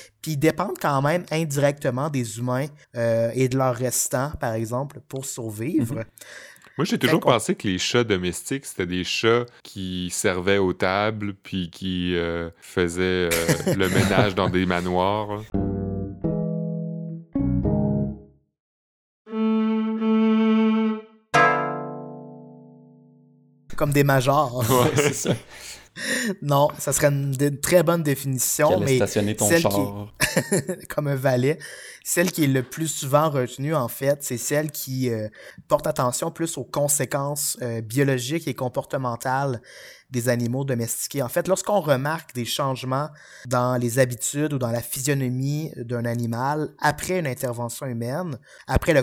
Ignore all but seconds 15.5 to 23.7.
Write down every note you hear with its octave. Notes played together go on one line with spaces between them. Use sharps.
A#1 G2
E3 G#3
B1 C#4
C#2 G#2 D#3 G#3
A3
A3
D3 F3 B3 E4 F4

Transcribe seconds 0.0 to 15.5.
puis dépendent quand même indirectement des humains euh, et de leurs restants, par exemple, pour survivre. Mhm. Moi, j'ai toujours pensé que les chats domestiques, c'était des chats qui servaient aux tables, puis qui euh, faisaient euh, le ménage dans des manoirs.